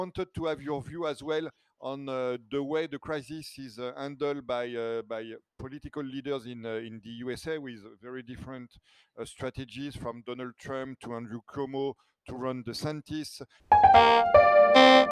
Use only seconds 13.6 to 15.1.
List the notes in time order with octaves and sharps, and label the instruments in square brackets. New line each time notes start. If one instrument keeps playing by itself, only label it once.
[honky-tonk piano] G#5
G5
[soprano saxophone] A#3 [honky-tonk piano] F5
[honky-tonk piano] D5
[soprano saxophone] C4